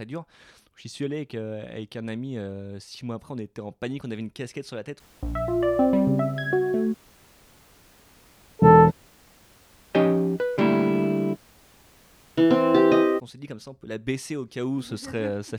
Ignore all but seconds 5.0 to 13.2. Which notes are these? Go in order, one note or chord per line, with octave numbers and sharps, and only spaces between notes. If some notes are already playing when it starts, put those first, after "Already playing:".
A#1
E5
F4
D5
C4
G3
C#3
E5
G#6
F#4
A3
E1 A4
F3 C#4 D#4 G4 C#5 D#5
B4
D3 G3 A3 A#3 E4
E3
C4
G4
D#5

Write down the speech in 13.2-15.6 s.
On s'est dit comme ça, on peut la baisser au cas où ce serait, ça